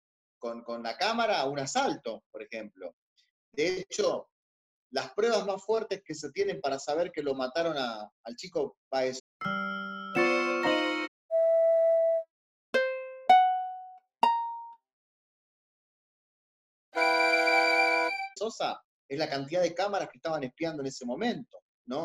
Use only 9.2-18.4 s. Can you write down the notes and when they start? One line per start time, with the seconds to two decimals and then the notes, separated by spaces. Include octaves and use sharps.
9.41 G3 E6 F6 C7
10.15 B3 F4 C5 D5 C#6 A6 C#7 E7
10.63 D#4 C5 D#5 F5 A#5 A#6 F#7
11.31 E5
12.74 C5
13.29 F#5
14.23 A#5
16.96 E4 B4 F5 G5 D7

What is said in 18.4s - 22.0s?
Sosa es la cantidad de cámaras que estaban espiando en ese momento, ¿no?